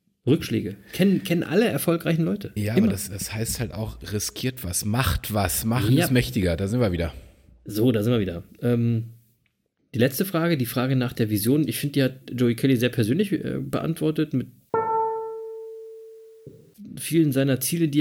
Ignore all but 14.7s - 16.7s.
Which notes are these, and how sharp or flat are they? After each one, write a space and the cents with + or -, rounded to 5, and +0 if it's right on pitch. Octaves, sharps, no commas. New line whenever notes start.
A4 +25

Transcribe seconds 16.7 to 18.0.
vielen seiner Ziele, die